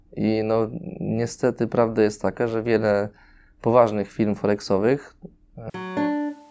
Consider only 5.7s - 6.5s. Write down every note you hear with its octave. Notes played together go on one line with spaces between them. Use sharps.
F#3
D4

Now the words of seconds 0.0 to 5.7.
I no, niestety prawda jest taka, że wiele poważnych firm forexowych,